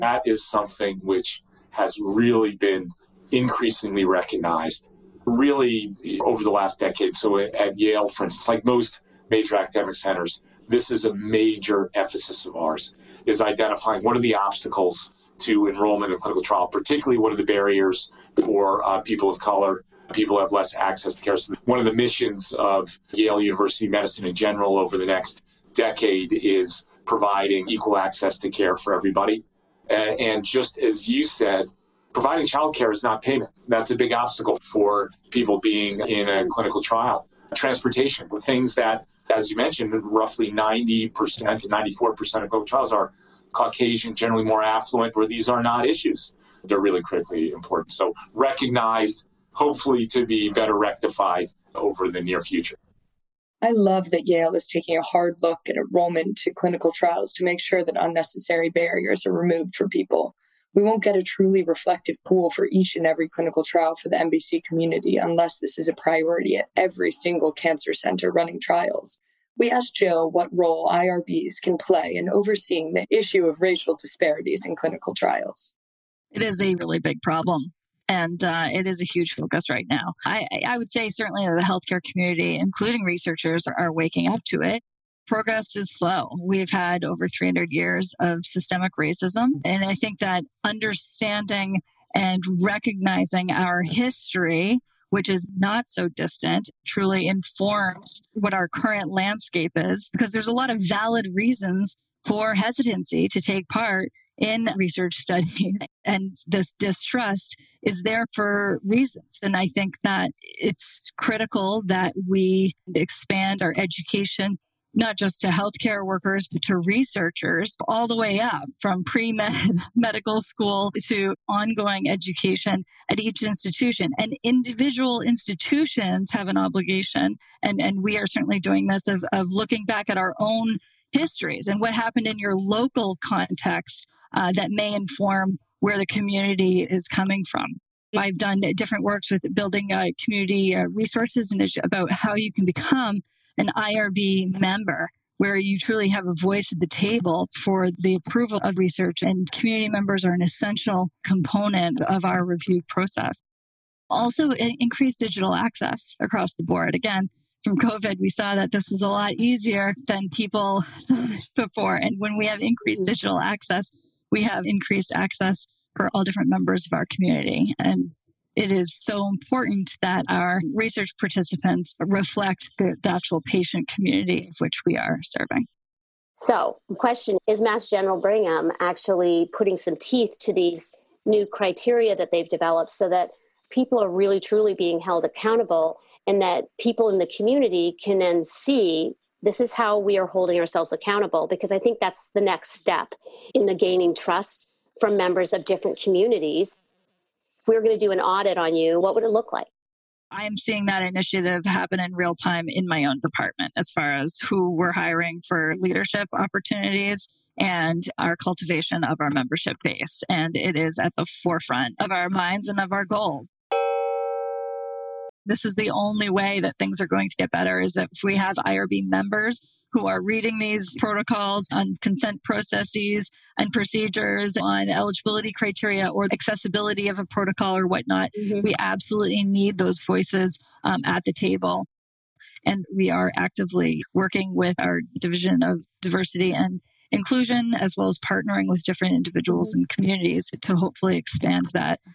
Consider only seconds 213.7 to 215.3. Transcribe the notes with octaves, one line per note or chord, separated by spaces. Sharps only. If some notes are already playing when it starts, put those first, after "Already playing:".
A#4 C#5 G5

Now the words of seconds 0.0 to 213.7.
That is something which has really been increasingly recognized really over the last decade. So at Yale, for instance, like most major academic centers, this is a major emphasis of ours is identifying what are the obstacles to enrollment in clinical trial, particularly what are the barriers for uh, people of color, people who have less access to care. So one of the missions of Yale University Medicine in general over the next decade is providing equal access to care for everybody. And, and just as you said, providing childcare is not payment. That's a big obstacle for people being in a clinical trial. Transportation, the things that, as you mentioned, roughly 90% to 94% of clinical trials are Caucasian, generally more affluent, where these are not issues. They're really critically important. So recognized, hopefully to be better rectified over the near future. I love that Yale is taking a hard look at enrollment to clinical trials to make sure that unnecessary barriers are removed for people. We won't get a truly reflective pool for each and every clinical trial for the MBC community unless this is a priority at every single cancer center running trials. We asked Jill what role IRBs can play in overseeing the issue of racial disparities in clinical trials. It is a really big problem. And uh, it is a huge focus right now. I, I would say certainly the healthcare community, including researchers, are, are waking up to it progress is slow. We've had over 300 years of systemic racism. And I think that understanding and recognizing our history which is not so distant, truly informs what our current landscape is, because there's a lot of valid reasons for hesitancy to take part in research studies. And this distrust is there for reasons. And I think that it's critical that we expand our education not just to healthcare workers, but to researchers all the way up from pre med medical school to ongoing education at each institution. And individual institutions have an obligation, and, and we are certainly doing this, of, of looking back at our own histories and what happened in your local context uh, that may inform where the community is coming from. I've done different works with building uh, community uh, resources and about how you can become an IRB member where you truly have a voice at the table for the approval of research and community members are an essential component of our review process. Also increased digital access across the board. Again, from COVID, we saw that this was a lot easier than people before. And when we have increased mm-hmm. digital access, we have increased access for all different members of our community. And it is so important that our research participants reflect the, the actual patient community of which we are serving. So, question is Mass General Brigham actually putting some teeth to these new criteria that they've developed so that people are really truly being held accountable and that people in the community can then see This is how we are holding ourselves accountable because I think that's the next step in the gaining trust from members of different communities. We were going to do an audit on you, what would it look like? I am seeing that initiative happen in real time in my own department as far as who we're hiring for leadership opportunities and our cultivation of our membership base. And it is at the forefront of our minds and of our goals.